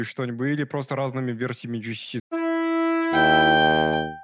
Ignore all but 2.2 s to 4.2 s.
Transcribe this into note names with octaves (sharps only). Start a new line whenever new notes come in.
E4
D#2 G5